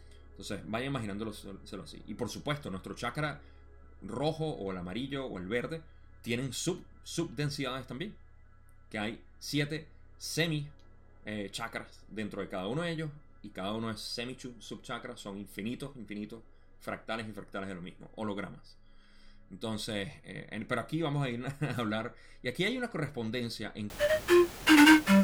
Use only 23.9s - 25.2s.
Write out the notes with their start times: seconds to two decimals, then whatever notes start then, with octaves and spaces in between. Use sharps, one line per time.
24.00 D5
24.09 D#5
24.29 F4
24.68 D#4
24.77 D4
24.86 D#4
25.07 G3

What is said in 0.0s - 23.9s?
Entonces, vaya imaginándolo así. Y por supuesto, nuestro chakra rojo o el amarillo o el verde tienen sub, subdensidades también. Que hay siete semi eh, dentro de cada uno de ellos. Y cada uno es semi subchakras, son infinitos, infinitos fractales y fractales de lo mismo, hologramas. Entonces, eh, pero aquí vamos a ir a hablar, y aquí hay una correspondencia en